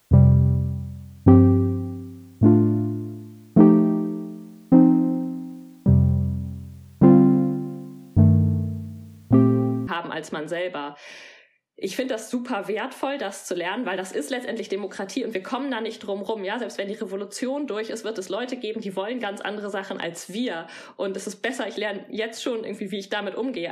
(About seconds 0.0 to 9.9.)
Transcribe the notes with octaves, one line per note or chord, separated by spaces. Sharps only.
F2 C3 G3
G2 F3 C4 G4
A2 A3 D4 F4
F3 A3 D#4 G4
F3 C4 D#4
F2 C3 G3
D3 G3 C4 F4
G2 D#3 A3
A#2 A3 C4 G4